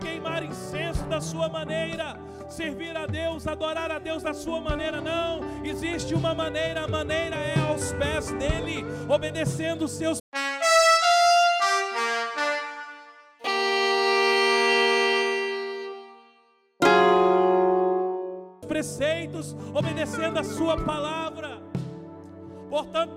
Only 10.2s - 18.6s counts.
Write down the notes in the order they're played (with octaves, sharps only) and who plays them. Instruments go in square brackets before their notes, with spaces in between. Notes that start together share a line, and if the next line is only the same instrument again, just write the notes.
[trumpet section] C#4
E5
F5
G4
A#3
D4
[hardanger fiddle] A#3 G4
[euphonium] F#3 [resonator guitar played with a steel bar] F4 G#4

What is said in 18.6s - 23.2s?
preceitos, obedecendo a sua palavra. Portanto,